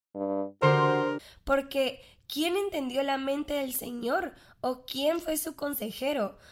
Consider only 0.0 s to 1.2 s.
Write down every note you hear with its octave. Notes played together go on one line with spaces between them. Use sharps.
G2
D3 F#4 G4 A#4 C5 C6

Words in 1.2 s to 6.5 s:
Porque ¿quién entendió la mente del Señor? ¿O quién fue su consejero?